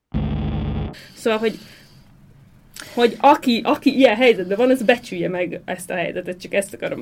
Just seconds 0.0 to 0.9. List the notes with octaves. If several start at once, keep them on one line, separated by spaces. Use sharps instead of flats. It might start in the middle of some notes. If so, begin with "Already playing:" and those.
G#1 D2 G#2